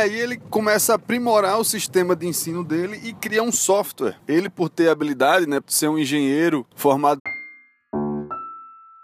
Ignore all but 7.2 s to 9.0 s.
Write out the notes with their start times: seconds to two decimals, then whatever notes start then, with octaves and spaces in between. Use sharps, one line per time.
7.26 C7
7.93 D2
8.31 E6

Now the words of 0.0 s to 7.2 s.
aí ele começa a aprimorar o sistema de ensino dele e cria um software. Ele, por ter habilidade, né, por ser um engenheiro formado